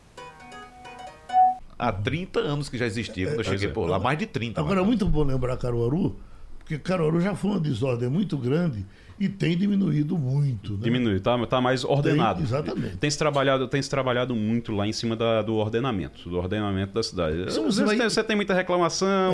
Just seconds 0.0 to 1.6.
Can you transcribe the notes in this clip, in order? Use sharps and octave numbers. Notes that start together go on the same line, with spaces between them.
D#3 B4
B3
G#4
B3
D#3 B4
F#5
D#3 D#5
B3 F#5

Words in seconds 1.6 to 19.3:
Há 30 anos que já existia quando eu cheguei é. por lá, mais de 30. Agora é muito bom lembrar Caruaru, porque Caruaru já foi uma desordem muito grande e tem diminuído muito. Né? Diminui, tá, tá mais ordenado. Tem, exatamente. Tem se trabalhado, tem se trabalhado muito lá em cima da- do ordenamento, do ordenamento da cidade. Às vezes você vai- tem- você tem muita reclamação.